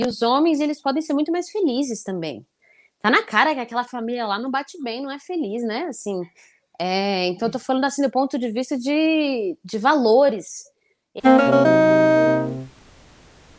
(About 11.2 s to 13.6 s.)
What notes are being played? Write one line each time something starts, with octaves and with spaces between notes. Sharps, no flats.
A#3 C4
C#4
C3
C#4
F#3 D#4
C3
A#3
C3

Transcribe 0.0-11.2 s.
os homens, eles podem ser muito mais felizes também. Tá na cara que aquela família lá não bate bem, não é feliz, né? Assim, é, então eu tô falando assim do ponto de vista de, de valores. E